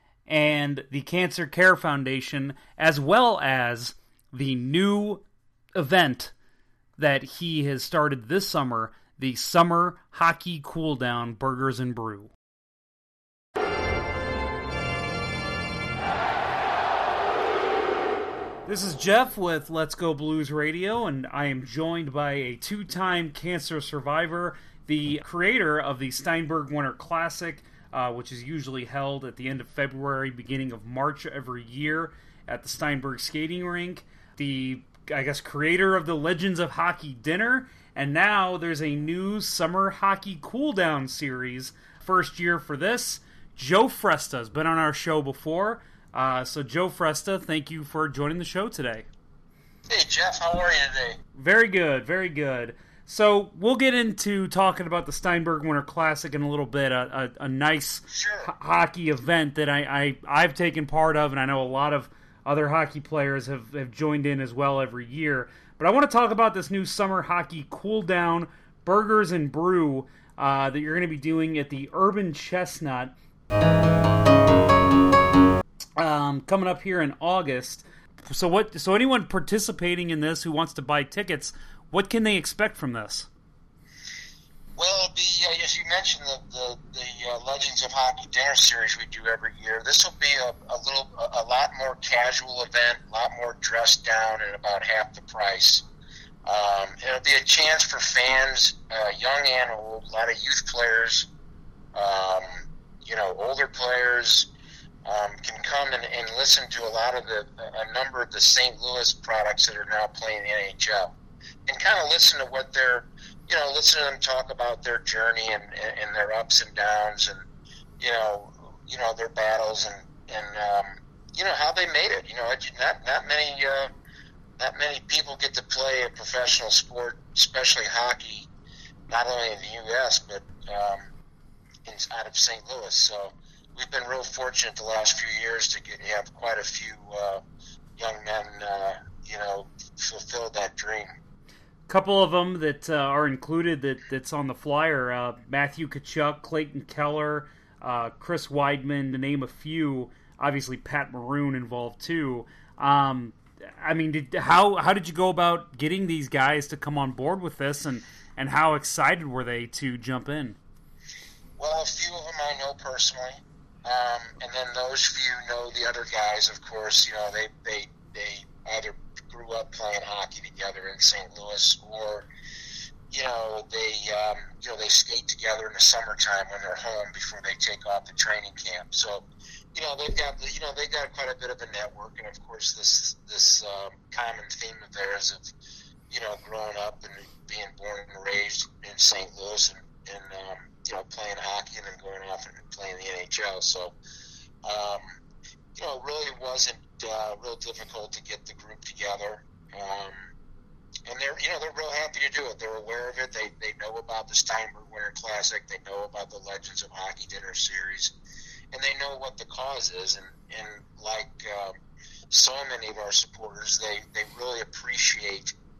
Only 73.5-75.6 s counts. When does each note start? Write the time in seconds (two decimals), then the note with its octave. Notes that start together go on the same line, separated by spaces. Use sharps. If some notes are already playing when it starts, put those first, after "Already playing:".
Already playing: G#2 D#5
73.61 E3
73.83 E3
74.04 G#2
74.25 C#3 D#5
74.47 F#2
74.69 F#2 C#5
74.91 F#2
75.12 F#2 C#5
75.33 F#2